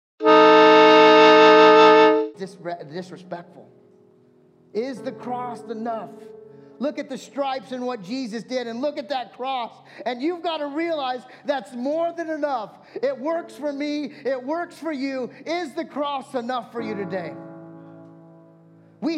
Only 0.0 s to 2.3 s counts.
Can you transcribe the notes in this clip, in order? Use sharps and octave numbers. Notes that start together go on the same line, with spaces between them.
D#4 A4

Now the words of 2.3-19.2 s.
disrespectful. Is the cross enough? Look at the stripes and what Jesus did, and look at that cross. And you've got to realize that's more than enough. It works for me, it works for you. Is the cross enough for you today? We